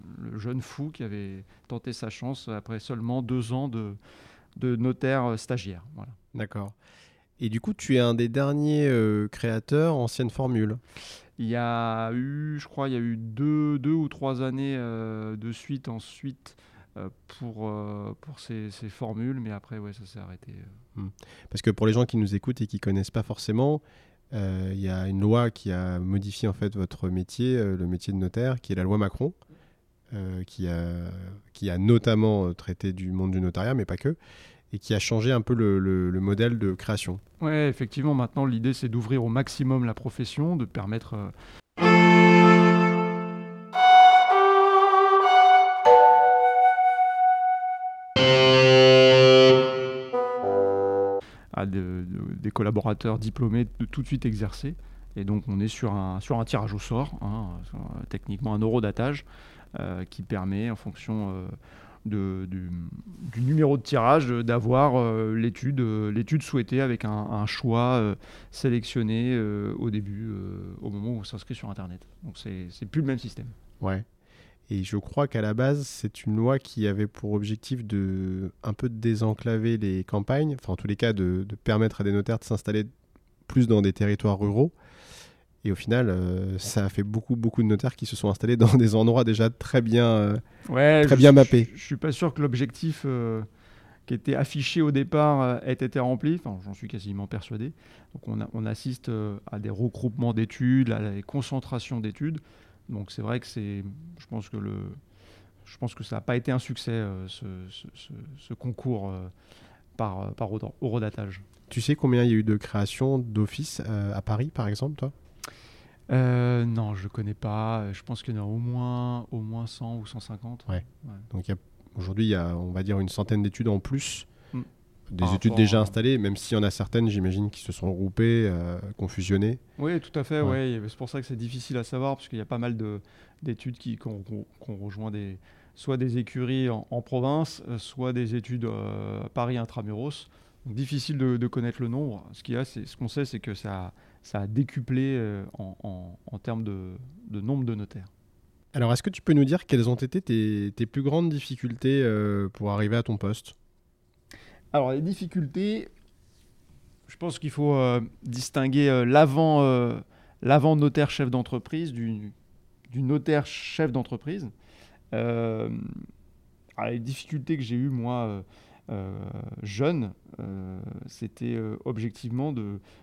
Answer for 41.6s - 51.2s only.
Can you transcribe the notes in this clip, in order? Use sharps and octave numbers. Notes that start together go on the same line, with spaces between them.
F3 A3 A4
F#5
G4
F#5
B4 D5 F#5 A5
G4 C5
B3
G2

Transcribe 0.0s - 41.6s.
le, jeune fou qui avait tenté sa chance après seulement deux ans de, notaire stagiaire. Voilà. D'accord. Et du coup, tu es un des derniers euh, créateurs ancienne formule. Il y a eu, je crois, il y a eu deux, deux ou trois années euh, de suite ensuite euh, pour, euh, pour ces, ces formules, mais après, ouais, ça s'est arrêté. euh. Parce que pour les gens qui nous écoutent et qui connaissent pas forcément, il y a une loi qui a modifié en fait votre métier, le métier de notaire, qui est la loi Macron, euh, qui, a, qui a notamment traité du monde du notariat, mais pas que, et qui a changé un peu le, le- le modèle de création. Ouais, effectivement, maintenant l'idée c'est d'ouvrir au maximum la profession, de permettre euh,